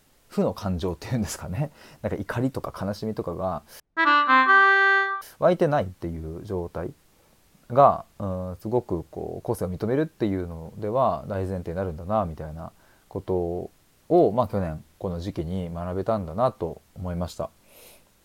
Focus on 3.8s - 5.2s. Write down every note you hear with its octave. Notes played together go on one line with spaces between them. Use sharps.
E4
D4
C4
G4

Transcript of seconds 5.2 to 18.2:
湧いてないっていう状態が、うん、すごくこう個性を認めるっていうのでは大前提になるんだなみたいなことを、まあ、去年この時期に学べたんだなと思いました。